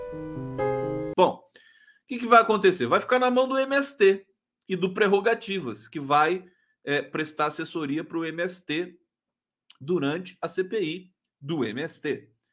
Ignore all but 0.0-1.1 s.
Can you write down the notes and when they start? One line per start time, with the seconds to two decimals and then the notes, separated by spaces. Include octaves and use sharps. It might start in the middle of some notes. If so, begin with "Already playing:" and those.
Already playing: B4 D5
0.12 D#3
0.36 C3
0.58 C3 G#4 C5
0.82 D#3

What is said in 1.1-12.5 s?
Bom, o que, que vai acontecer? Vai ficar na mão do MST e do Prerrogativas, que vai é, prestar assessoria para o MST durante a CPI do MST,